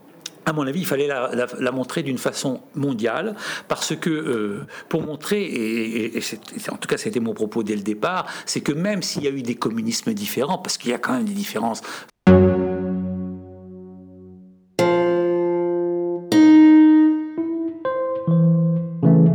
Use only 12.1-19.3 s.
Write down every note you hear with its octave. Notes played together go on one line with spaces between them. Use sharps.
F#2 F#3
F3
D#4
E4
C5
E3 C5
C#3 E3 A3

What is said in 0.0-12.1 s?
à mon avis, il fallait la, montrer d'une façon mondiale, parce que euh, pour montrer, et, en tout cas c'était mon propos dès le départ, c'est que même s'il y a eu des communismes différents, parce qu'il y a quand même des différences